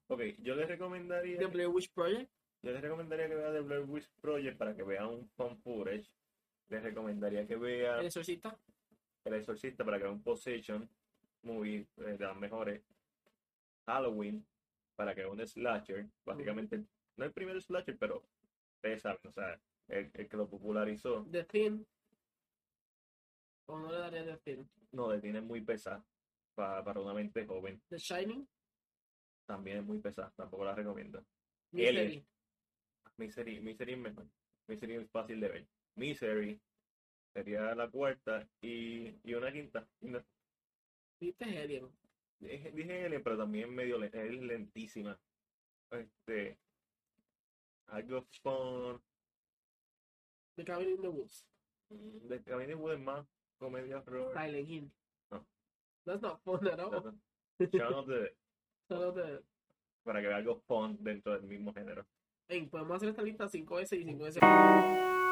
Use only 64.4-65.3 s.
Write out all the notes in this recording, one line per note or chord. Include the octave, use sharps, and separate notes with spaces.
E3 G3 D#4 F#4